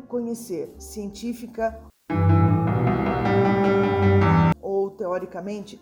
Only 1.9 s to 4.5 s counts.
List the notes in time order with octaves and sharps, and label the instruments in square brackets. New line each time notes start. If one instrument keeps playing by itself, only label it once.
[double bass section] G2 [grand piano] E3
[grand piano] E3
[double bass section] A2
[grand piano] E3
[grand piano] C2 [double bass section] B2
[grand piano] C2
C2
[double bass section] A2 [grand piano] G3
[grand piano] G3
G3
[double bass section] G2 [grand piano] G3
[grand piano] G3
E2